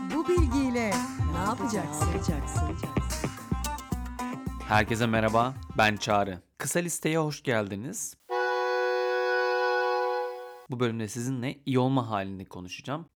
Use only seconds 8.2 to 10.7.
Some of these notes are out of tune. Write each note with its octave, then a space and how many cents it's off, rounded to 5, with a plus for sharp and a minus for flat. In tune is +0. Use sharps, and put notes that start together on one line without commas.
F#4 +0 B4 +0 G#5 +0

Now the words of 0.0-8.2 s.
Bu bilgiyle ne yapacaksın? Herkese merhaba, ben Çağrı. Kısa listeye hoş geldiniz.